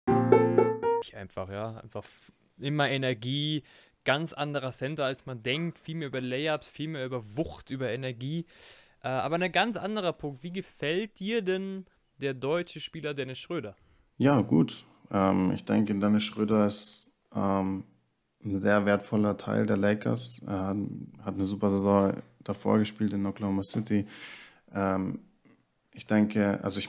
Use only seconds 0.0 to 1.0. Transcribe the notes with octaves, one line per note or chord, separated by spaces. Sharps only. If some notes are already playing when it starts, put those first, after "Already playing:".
A#2 F3 C4 G4
A4
A4
A#4